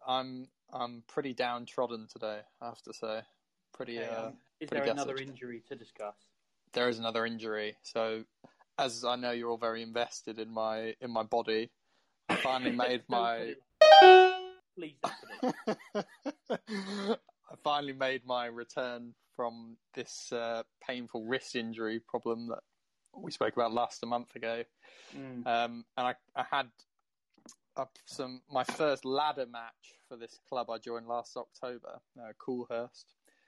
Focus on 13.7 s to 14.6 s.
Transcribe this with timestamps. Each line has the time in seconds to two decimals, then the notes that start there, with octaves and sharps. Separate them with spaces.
13.81 D#5
13.92 G5
14.02 F#4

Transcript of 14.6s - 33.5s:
Please. I finally made my return from this uh, painful wrist injury problem that we spoke about last a month ago. Mm. Um, and I, I had up some my first ladder match for this club I joined last October, uh, Coolhurst,